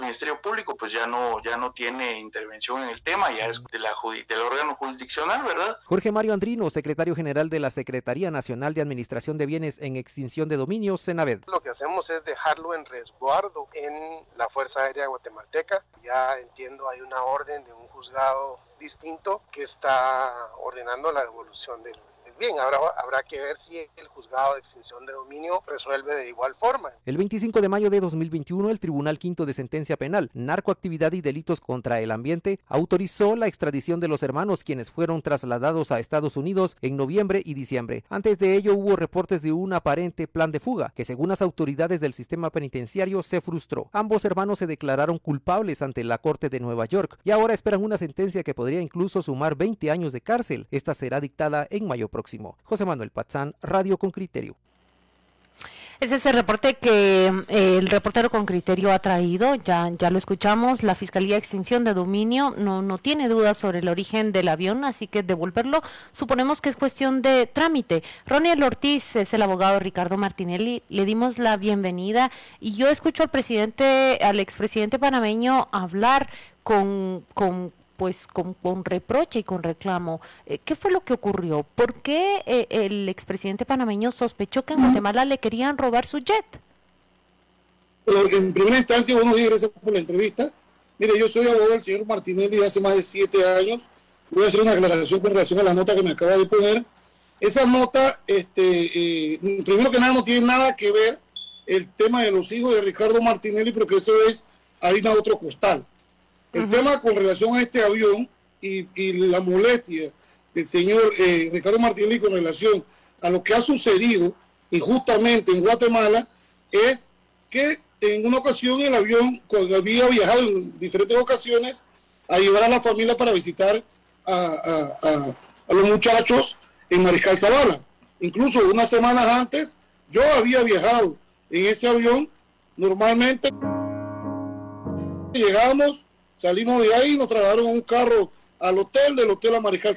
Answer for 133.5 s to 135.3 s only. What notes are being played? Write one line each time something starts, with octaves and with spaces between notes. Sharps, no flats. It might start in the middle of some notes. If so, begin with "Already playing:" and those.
Already playing: G#2 G#3 C#4
G#2 G#3 C#4
G#2 G#3 C#4
F#2 C#3 E3 G#3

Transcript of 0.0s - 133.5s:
Ministerio Público, pues ya no, ya no tiene intervención en el tema, ya es de la, del órgano jurisdiccional, ¿verdad? Jorge Mario Andrino, secretario general de la Secretaría Nacional de Administración de Bienes en Extinción de Dominio, Senaved. Lo que hacemos es dejarlo en resguardo en la Fuerza Aérea Guatemalteca. Ya entiendo, hay una orden de un juzgado distinto que está ordenando la devolución del, bien, habrá, habrá que ver si el juzgado de extinción de dominio resuelve de igual forma. El 25 de mayo de 2021, el Tribunal Quinto de Sentencia Penal, Narcoactividad y Delitos contra el Ambiente, autorizó la extradición de los hermanos quienes fueron trasladados a Estados Unidos en noviembre y diciembre. Antes de ello hubo reportes de un aparente plan de fuga, que según las autoridades del sistema penitenciario se frustró. Ambos hermanos se declararon culpables ante la Corte de Nueva York y ahora esperan una sentencia que podría incluso sumar 20 años de cárcel. Esta será dictada en mayo próximo. José Manuel Pazán, Radio con Criterio. Ese es el reporte que eh, el reportero con criterio ha traído, ya, ya lo escuchamos, la Fiscalía Extinción de Dominio no, no tiene dudas sobre el origen del avión, así que devolverlo suponemos que es cuestión de trámite. Ronnie Ortiz es el abogado Ricardo Martinelli, le dimos la bienvenida y yo escucho al presidente, al expresidente panameño hablar con, con pues con, reproche y con reclamo. Eh, ¿Qué fue lo que ocurrió? ¿Por qué eh, el expresidente panameño sospechó que en Guatemala le querían robar su jet? En primera instancia, buenos días, gracias por la entrevista. Mire, yo soy abogado del señor Martinelli hace más de siete años. Voy a hacer una aclaración con relación a la nota que me acaba de poner. Esa nota, este, eh, primero que nada, no tiene nada que ver el tema de los hijos de Ricardo Martinelli, porque eso es harina de otro costal. El tema con relación a este avión y, la molestia del señor eh, Ricardo Martinelli con relación a lo que ha sucedido injustamente en Guatemala es que en una ocasión el avión había viajado en diferentes ocasiones a llevar a la familia para visitar a, a los muchachos en Mariscal Zavala. Incluso unas semanas antes yo había viajado en ese avión. Normalmente